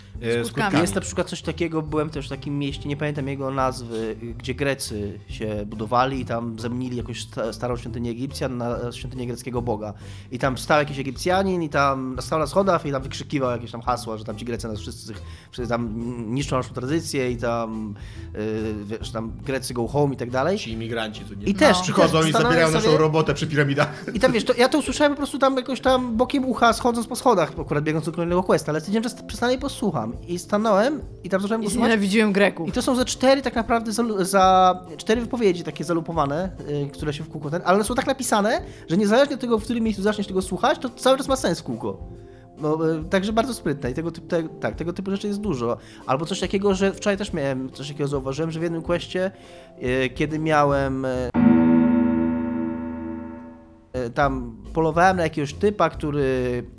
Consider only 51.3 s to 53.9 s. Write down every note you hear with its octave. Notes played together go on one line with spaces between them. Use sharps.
E2 A2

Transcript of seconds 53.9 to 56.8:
tam, polowałem na jakiegoś typa, który